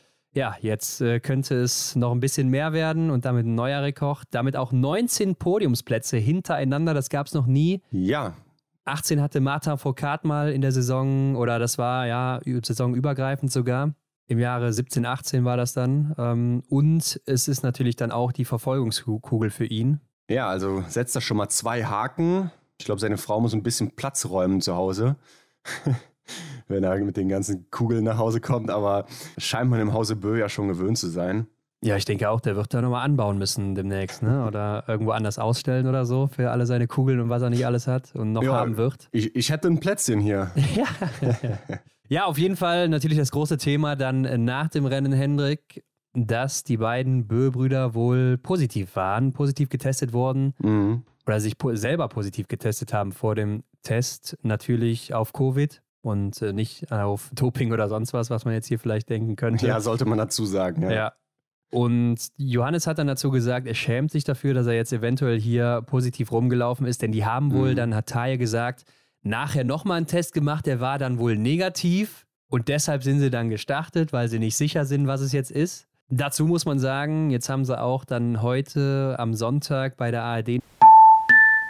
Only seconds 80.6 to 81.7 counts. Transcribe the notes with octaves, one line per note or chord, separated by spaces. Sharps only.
A5
A6